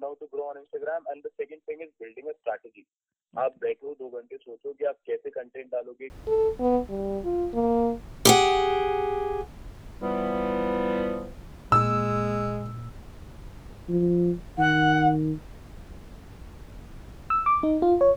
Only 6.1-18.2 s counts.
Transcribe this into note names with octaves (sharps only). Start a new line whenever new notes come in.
A4
B3
G3
F4
A#3
G4 G#4 F#5
E3 F3 G3 B3
A#2 G#3 E6
F3
D#3 F#5
E6
D6
D#4
F4
C#5